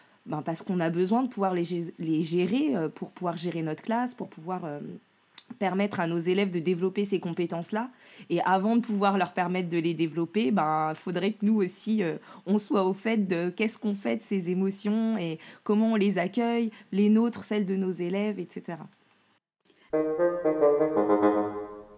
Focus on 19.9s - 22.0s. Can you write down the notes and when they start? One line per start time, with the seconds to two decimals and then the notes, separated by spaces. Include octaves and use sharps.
19.93 D#3
20.19 F3
20.44 D#3
20.61 D3
20.79 D#3
20.96 G#2
21.09 G#2
21.22 G#2
21.35 G#2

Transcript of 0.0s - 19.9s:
ben, parce qu'on a besoin de pouvoir les, les gérer pour pouvoir gérer notre classe, pour pouvoir permettre à nos élèves de développer ces compétences-là. Et avant de pouvoir leur permettre de les développer, ben, faudrait que nous aussi, euh, on soit au fait de qu'est-ce qu'on fait de ces émotions et comment on les accueille, les nôtres, celles de nos élèves, etc.